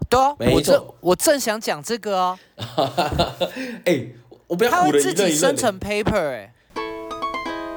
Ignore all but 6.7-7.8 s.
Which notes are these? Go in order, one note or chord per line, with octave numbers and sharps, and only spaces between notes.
E4 A4 C#6
D#6
C#6
C6
E4 G#4 C5 D#5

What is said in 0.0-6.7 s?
对啊，我正我正想讲这个啊。哎，我不要他会自己生成 paper 哎。